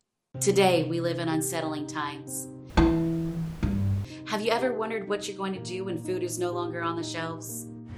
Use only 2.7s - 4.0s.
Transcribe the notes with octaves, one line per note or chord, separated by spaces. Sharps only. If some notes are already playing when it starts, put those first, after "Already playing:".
E3
G2